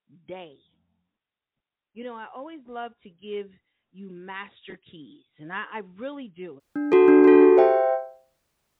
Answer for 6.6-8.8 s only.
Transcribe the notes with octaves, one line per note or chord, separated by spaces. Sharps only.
D4
F#4 A4
D4
F#4 A4
G4
C5 E5 G5